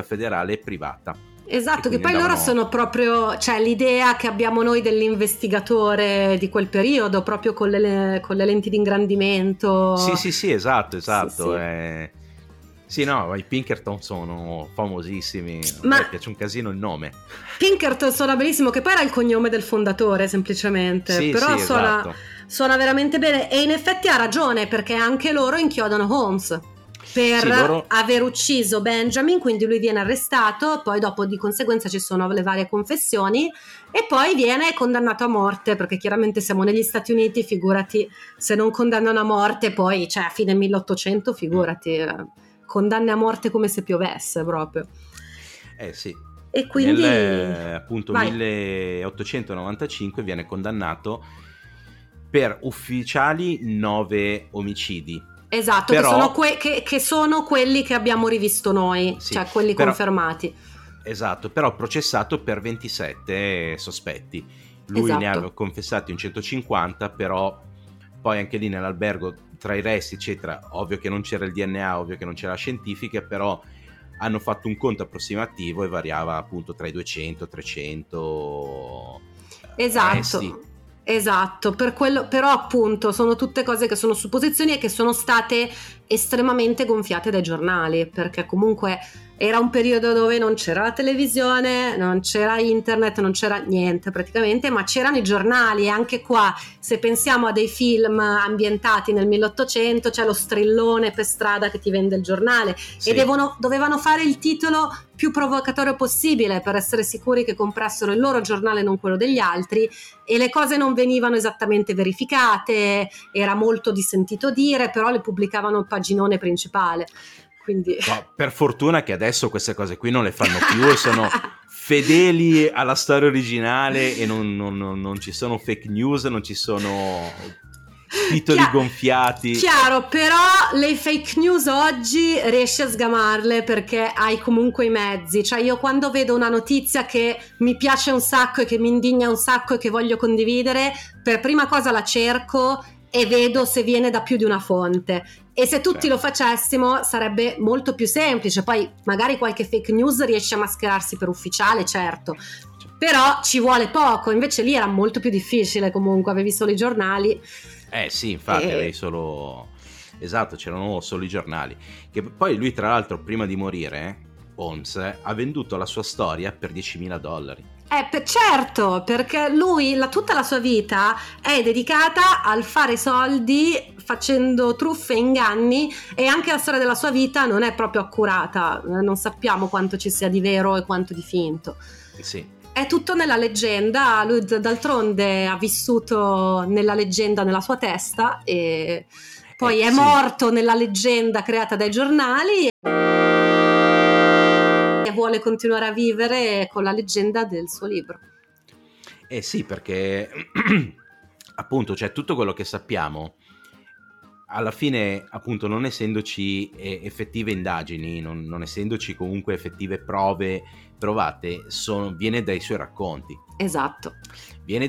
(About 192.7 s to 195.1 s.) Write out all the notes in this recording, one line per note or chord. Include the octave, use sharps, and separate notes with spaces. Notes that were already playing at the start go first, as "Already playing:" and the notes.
F3 A#3 D#4 G4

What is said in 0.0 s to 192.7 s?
federale privata. Esatto, che poi loro sono proprio, cioè l'idea che abbiamo noi dell'investigatore di quel periodo, proprio con le, con le lenti di ingrandimento. Sì, sì, sì, esatto, esatto. Sì, sì. Eh sì, no, i Pinkerton sono famosissimi. Ma mi piace un casino il nome. Pinkerton suona benissimo, che poi era il cognome del fondatore, semplicemente. Sì, Però sì, suona, esatto. suona veramente bene. E in effetti ha ragione, perché anche loro inchiodano Holmes per sì, loro... aver ucciso Benjamin, quindi lui viene arrestato, poi dopo di conseguenza ci sono le varie confessioni e poi viene condannato a morte, perché chiaramente siamo negli Stati Uniti, figurati se non condannano a morte, poi cioè a fine 1800, figurati. Mm condanne a morte come se piovesse proprio. Eh sì. E quindi... Nel, appunto Vai. 1895 viene condannato per ufficiali 9 omicidi. Esatto, Però- che, sono que- che- che sono quelli che abbiamo rivisto noi, Sì, cioè quelli però- confermati. Esatto, però processato per 27 sospetti. Lui ne Esatto. ha confessati un 150, però poi anche lì nell'albergo tra i resti, eccetera, ovvio che non c'era il DNA, ovvio che non c'era la scientifica, però hanno fatto un conto approssimativo e variava appunto tra i 200 300 Esatto. resti. Esatto, per quello, però appunto sono tutte cose che sono supposizioni e che sono state estremamente gonfiate dai giornali, perché comunque era un periodo dove non c'era la televisione, non c'era internet, non c'era niente praticamente, ma c'erano i giornali. E anche qua se pensiamo a dei film ambientati nel 1800 c'è lo strillone per strada che ti vende il giornale. Sì. e devono- dovevano fare il titolo più provocatorio possibile per essere sicuri che comprassero il loro giornale e non quello degli altri. E le cose non venivano esattamente verificate, era molto di sentito dire, però le pubblicavano paginone principale. Quindi No, per fortuna che adesso queste cose qui non le fanno più e sono fedeli alla storia originale e non, non- non- non ci sono fake news, non ci sono titoli Chia- gonfiati. Chiaro, però le fake news oggi riesci a sgamarle perché hai comunque i mezzi. Cioè, io quando vedo una notizia che mi piace un sacco e che mi indigna un sacco e che voglio condividere, per prima cosa la cerco e vedo se viene da più di una fonte. E se tutti Certo. lo facessimo sarebbe molto più semplice. Poi magari qualche fake news riesce a mascherarsi per ufficiale, certo. Però ci vuole poco, invece lì era molto più difficile comunque, avevi solo i giornali. Eh sì, infatti, Eh. avevi solo... Esatto, c'erano solo i giornali. Che poi lui, tra l'altro, prima di morire, Holmes, ha venduto la sua storia per 10.000 dollari. Eh, per- certo, perché lui, la- tutta la sua vita è dedicata al fare soldi facendo truffe e inganni e anche la storia della sua vita non è proprio accurata, eh, non sappiamo quanto ci sia di vero e quanto di finto. Sì, È tutto nella leggenda, lui d'altronde ha vissuto nella leggenda nella sua testa e poi Eh, è sì. morto nella leggenda creata dai giornali